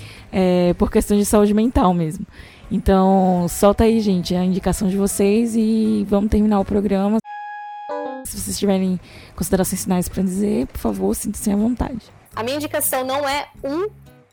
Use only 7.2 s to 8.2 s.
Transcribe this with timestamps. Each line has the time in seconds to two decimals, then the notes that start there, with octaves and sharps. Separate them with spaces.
7.24 G#5
7.89 D4 B4
8.06 C4